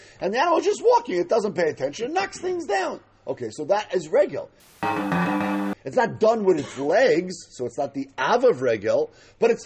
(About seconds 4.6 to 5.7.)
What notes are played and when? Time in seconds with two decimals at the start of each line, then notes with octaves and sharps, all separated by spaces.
4.83 G#2
4.96 G2
5.12 F2
5.26 G2
5.40 G2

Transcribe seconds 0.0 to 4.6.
And the animal is just walking. It doesn't pay attention. It knocks things down. Okay, so that is regel.